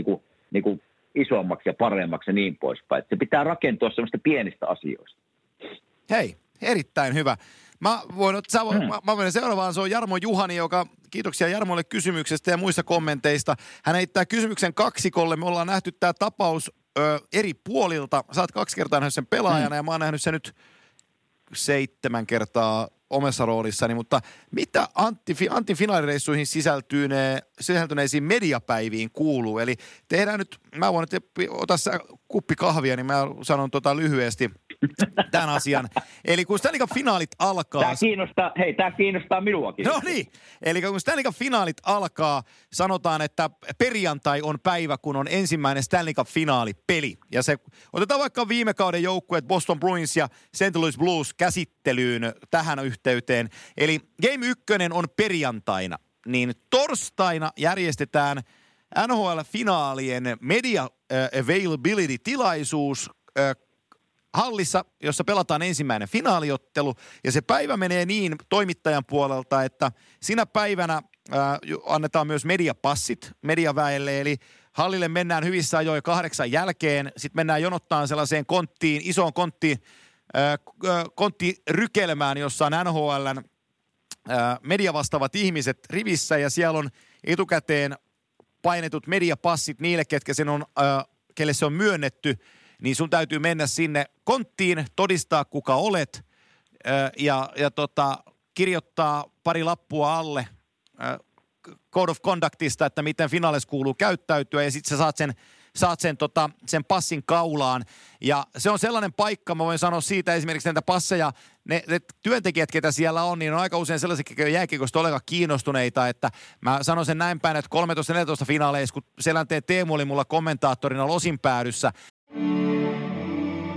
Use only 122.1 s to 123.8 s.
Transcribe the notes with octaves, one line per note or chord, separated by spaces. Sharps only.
D3 F#3 A3 D4
F#2 E3 D4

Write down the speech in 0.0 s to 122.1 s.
kuin, niin kuin isommaksi ja paremmaksi ja niin poispäin. Se pitää rakentua semmoista pienistä asioista. Hei, erittäin hyvä. Mä voin, sä hmm. mä, mä menen seuraavaan, se on Jarmo Juhani, joka, kiitoksia Jarmolle kysymyksestä ja muista kommenteista. Hän heittää kysymyksen kaksikolle. Me ollaan nähty tämä tapaus ö, eri puolilta. Sä oot kaksi kertaa nähnyt sen pelaajana mm. ja mä oon nähnyt sen nyt seitsemän kertaa omassa roolissani, mutta mitä Antti, Antti finaalireissuihin sisältyneisiin mediapäiviin kuuluu? Eli tehdään nyt, mä voin nyt ottaa kuppi kahvia, niin mä sanon tota lyhyesti tämän asian. Eli kun Stanley Cup-finaalit alkaa... Tämä kiinnostaa, hei, tämä kiinnostaa minuakin. No niin, eli kun Stanley Cup-finaalit alkaa, sanotaan, että perjantai on päivä, kun on ensimmäinen Stanley Cup-finaalipeli. Ja se, otetaan vaikka viime kauden joukkueet Boston Bruins ja St. Louis Blues käsittelyyn tähän yhteyteen. Eli Game 1 on perjantaina, niin torstaina järjestetään NHL-finaalien media availability-tilaisuus hallissa, jossa pelataan ensimmäinen finaaliottelu. Ja se päivä menee niin toimittajan puolelta, että sinä päivänä ää, annetaan myös mediapassit mediaväelle. Eli hallille mennään hyvissä ajoin kahdeksan jälkeen. Sitten mennään jonottaan sellaiseen konttiin, isoon konttiin, ää, konttiin rykelmään, jossa on NHLn ää, mediavastaavat ihmiset rivissä. Ja siellä on etukäteen painetut mediapassit niille, ketkä sen on, ää, kelle se on myönnetty– niin sun täytyy mennä sinne konttiin, todistaa kuka olet ja, ja tota, kirjoittaa pari lappua alle Code of Conductista, että miten finaalis kuuluu käyttäytyä ja sitten sä saat sen saat sen, tota, sen passin kaulaan. Ja se on sellainen paikka, mä voin sanoa siitä esimerkiksi näitä passeja, ne, ne työntekijät, ketä siellä on, niin on aika usein sellaisia, jotka jääkiekosta olekaan kiinnostuneita, että mä sanon sen näin päin, että 13-14 finaaleissa, kun Selänteen Teemu oli mulla kommentaattorina losin päädyssä,